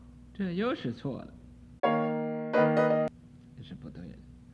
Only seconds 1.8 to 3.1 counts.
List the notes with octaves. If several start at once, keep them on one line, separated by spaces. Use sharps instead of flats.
D#3 A#3 C#5 F5
D#3 A#3 B4 D#5
B4 D#5
D#5